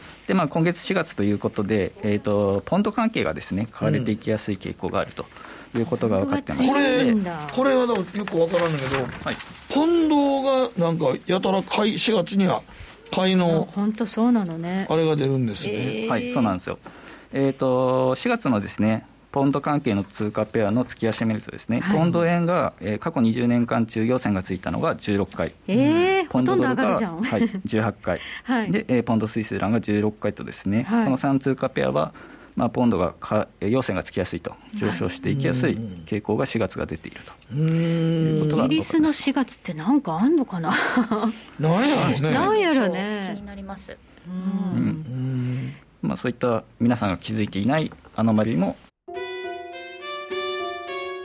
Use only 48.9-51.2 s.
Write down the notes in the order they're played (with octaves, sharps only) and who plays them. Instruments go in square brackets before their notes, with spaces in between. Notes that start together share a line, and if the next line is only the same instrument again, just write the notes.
[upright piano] F4
[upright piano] F#4 [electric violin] B4
[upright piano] F4
[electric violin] C5
D5
[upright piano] F#4 [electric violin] D5
[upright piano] F4
[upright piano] F#4 [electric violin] C#5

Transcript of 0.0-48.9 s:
でまあ、今月4月ということで、えーと、ポンド関係がですね買われていきやすい傾向があると いうことが分かってます、これこれはよく分からんだけど、はい、ポンドがなんかやたら買い4月には 買いの本当そうなのね。あれが出るんですね、えー、はいそうなんですよ。えっ、ー、と4月のですねポンド関係の通貨ペアの月足見るとですね、はい、ポンド円が、えー、過去20年間中、要線がついたのが16回、えー、ポンドドルが、はい、18回、 はい、で、えー、ポンドスイスランが16回とですね、はい、この3通貨ペアは、まあ、ポンドがか要線がつきやすいと、上昇していきやすい傾向が4月が出ていると。いうことがイギリスの4月ってなんかあんのかな？なんやろね。なんやろね。気になります。うん。うん。まあ、そういった皆さんが気づいていないアノマリも